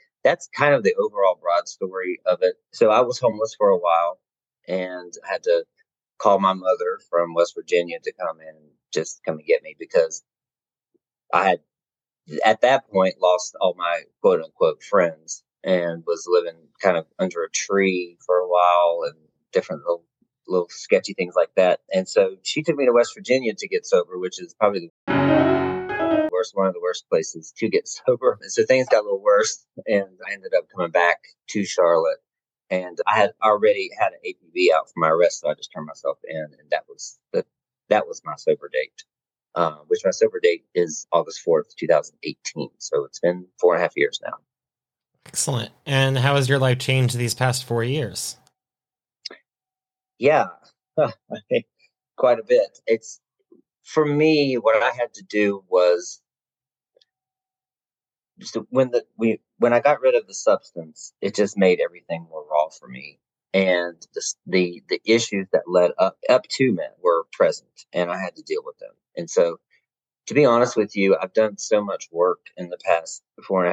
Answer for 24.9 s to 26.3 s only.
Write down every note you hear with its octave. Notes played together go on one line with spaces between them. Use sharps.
F#1 F#2 C#3 F#3 C#4
C#4
D#4
F#4
E4
F#4
G#4
E4
D#4